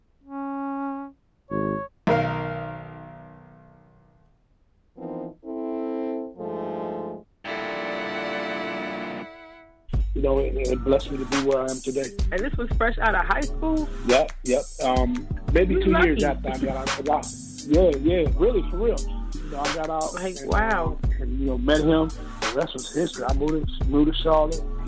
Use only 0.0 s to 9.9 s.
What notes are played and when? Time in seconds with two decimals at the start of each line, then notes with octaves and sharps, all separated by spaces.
0.24 C#4
1.51 G#1 C#5
2.07 B1 D#3 A#4 F5
4.98 E3 F3 B3 C4 D#4 A#4
5.45 C4 E4 A4
6.38 G2 F3 G#3 A3 D#4 A4
7.45 G2 A#2 E4 A4 D5 F#5